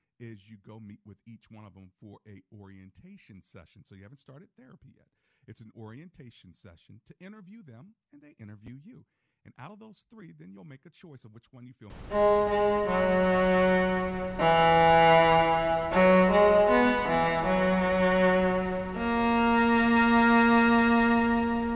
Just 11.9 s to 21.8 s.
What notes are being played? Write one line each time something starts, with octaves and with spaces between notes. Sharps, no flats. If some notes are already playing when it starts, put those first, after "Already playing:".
G#3
G#3
F#3
E3
F#3
G#3
B3
E3
F#3
A#3